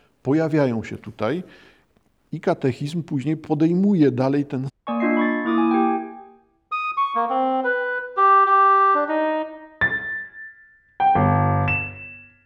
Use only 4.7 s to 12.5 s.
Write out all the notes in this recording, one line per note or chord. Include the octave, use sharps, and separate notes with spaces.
A#3 D5 G#5 C#6
D4 F4 D#5 C7
B5 C#6 A6
A#3 E4 D6 D#6
G#5
G4 G5
D#6
C#6
A#3
C4
B4
G4
G4
D4
D#4
A6
G5
G1
E7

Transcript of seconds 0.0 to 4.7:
pojawiają się tutaj i katechizm później podejmuje dalej ten